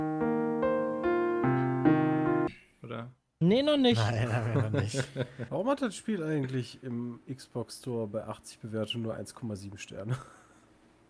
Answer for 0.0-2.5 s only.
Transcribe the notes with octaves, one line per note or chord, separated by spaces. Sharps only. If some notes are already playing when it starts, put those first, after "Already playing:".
Already playing: D#3
A#3
C5
F4
C3
D#3
F4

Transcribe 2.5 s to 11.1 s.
Oder? Nee, noch nicht. Nein, haben wir noch nicht. Warum hat das Spiel eigentlich im Xbox Store bei 80 Bewertungen nur 1,7 Sterne?